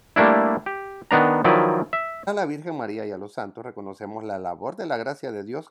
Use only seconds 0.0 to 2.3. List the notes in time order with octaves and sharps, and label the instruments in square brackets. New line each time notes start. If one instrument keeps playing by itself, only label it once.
[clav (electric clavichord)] G3 A3 A#3 D4 E4
G4
D#3 B3 D4 A#5
D#3 F3 F#3 E4 B4 D5
E5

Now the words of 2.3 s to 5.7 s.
a la Virgen María y a los santos, reconocemos la labor de la gracia de Dios